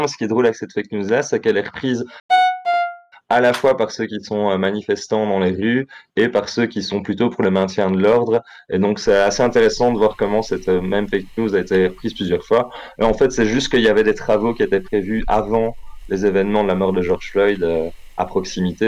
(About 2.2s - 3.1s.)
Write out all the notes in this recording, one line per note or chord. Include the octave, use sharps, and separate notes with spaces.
F#5
F5